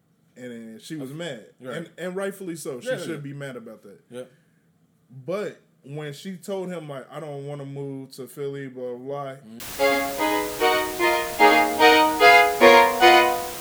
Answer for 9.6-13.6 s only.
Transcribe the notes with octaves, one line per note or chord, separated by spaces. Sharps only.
C#4 G#4 C#5 F5
D#4 G#4 B4
D#4 F#4 A#4 D#5 F#5
F4 A#4 D#5
A#3 D#4 G#4 C#5 F5
D#4 A#4 D#5 F#5
G#4 B4 F5
B3 F4 A#4 C#5
F4 B4 D#5 F#5